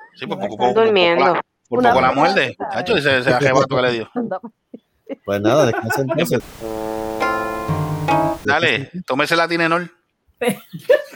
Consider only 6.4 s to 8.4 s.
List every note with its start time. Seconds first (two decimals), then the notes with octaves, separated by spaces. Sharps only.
6.62 A2
7.20 C4 F4
7.68 G2 D3 D#3
8.08 C#4 D#4 E4